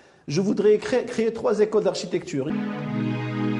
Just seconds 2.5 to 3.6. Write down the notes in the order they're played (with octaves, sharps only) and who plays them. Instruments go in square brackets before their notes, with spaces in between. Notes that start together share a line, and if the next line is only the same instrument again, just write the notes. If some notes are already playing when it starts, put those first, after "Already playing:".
Already playing: [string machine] D3 G#3 B3
B2 G#3 D#4 G#4